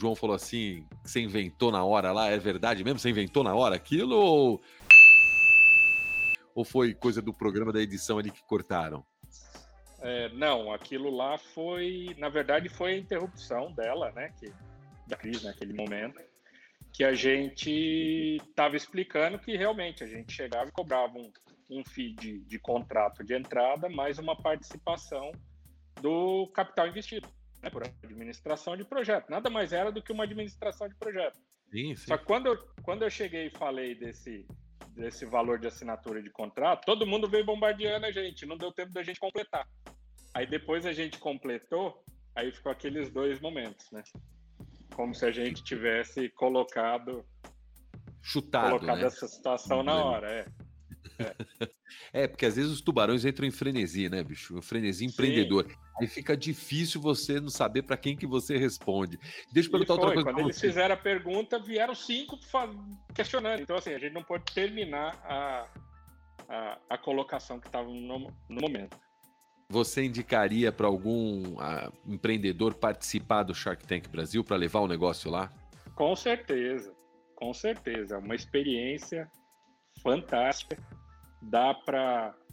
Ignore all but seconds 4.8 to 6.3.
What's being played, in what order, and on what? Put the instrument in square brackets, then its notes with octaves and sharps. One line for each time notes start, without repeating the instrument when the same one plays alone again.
[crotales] E7